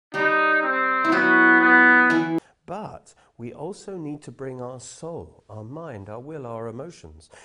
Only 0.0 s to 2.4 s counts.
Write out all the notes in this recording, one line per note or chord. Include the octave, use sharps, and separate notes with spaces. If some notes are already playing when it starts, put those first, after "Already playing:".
G3 D#4 G4
C4
E4
F#3 B3 F#4
B3
E3 E4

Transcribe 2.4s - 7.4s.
But we also need to bring our soul, our mind, our will, our emotions.